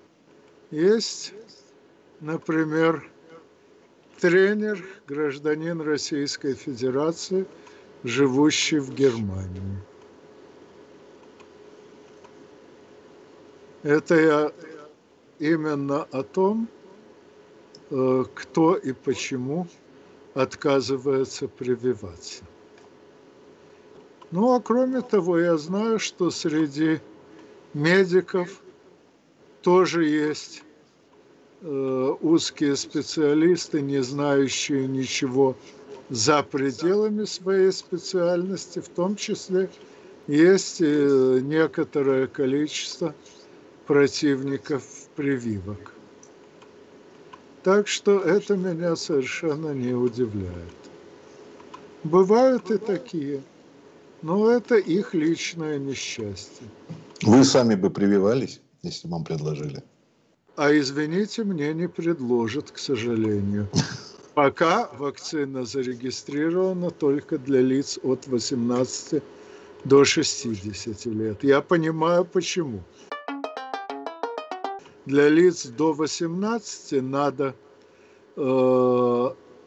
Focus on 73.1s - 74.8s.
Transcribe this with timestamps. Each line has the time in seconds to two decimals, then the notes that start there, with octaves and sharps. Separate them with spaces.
73.12 D5
73.28 C#4
73.44 D#5
73.57 C4
73.74 G4
73.90 C#3
74.06 E4
74.23 A#4
74.38 D#5
74.51 F#4
74.64 G4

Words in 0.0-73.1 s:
есть, например, тренер, гражданин Российской Федерации, живущий в Германии. Это я именно о том, э, кто и почему отказывается прививаться. Ну а кроме того, я знаю, что среди медиков тоже есть э, узкие специалисты, не знающие ничего за пределами своей специальности, в том числе есть некоторое количество противников прививок. Так что это меня совершенно не удивляет. Бывают и такие, но это их личное несчастье. Вы сами бы прививались, если вам предложили? А извините, мне не предложат, к сожалению. Пока вакцина зарегистрирована только для лиц от 18 до 60 лет. Я понимаю, почему